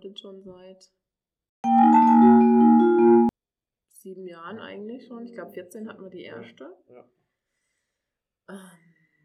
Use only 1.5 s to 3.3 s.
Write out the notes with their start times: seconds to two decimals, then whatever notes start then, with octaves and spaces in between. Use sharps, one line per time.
1.64 A#3 G5
1.78 D#4 G#5
1.93 A5
2.02 A#3
2.07 G#5
2.22 F#4
2.41 A#3
2.61 D#4
2.80 F4
2.98 A#3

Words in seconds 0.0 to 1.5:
jetzt schon seit